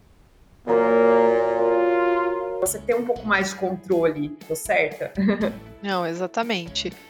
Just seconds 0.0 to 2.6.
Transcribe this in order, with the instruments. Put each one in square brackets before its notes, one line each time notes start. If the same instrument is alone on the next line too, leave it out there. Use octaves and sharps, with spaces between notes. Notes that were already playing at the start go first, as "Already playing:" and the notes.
[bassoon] A#2 [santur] F#3 A#4 C5 [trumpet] A#3
[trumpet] F4 [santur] A#4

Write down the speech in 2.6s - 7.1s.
você ter um pouco mais de controle, tô certa? Não, exatamente.